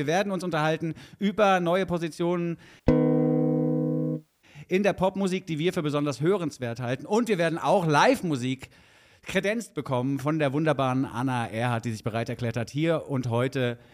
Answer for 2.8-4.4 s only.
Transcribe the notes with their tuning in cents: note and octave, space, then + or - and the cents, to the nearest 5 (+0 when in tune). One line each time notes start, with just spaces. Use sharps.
D#3 +0 B3 +35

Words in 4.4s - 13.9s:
in der Popmusik, die wir für besonders hörenswert halten. Und wir werden auch Live-Musik kredenzt bekommen von der wunderbaren Anna Erhardt, die sich bereit erklärt hat, hier und heute